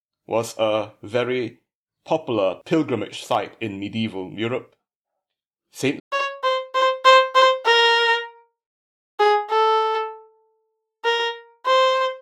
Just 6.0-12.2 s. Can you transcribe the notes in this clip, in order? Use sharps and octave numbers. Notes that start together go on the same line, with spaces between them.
C#5
C5
C5
C5
C5
A#4
G#4
A4
A#4
C5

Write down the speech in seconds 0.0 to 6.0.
was a very popular pilgrimage site in medieval Europe. St.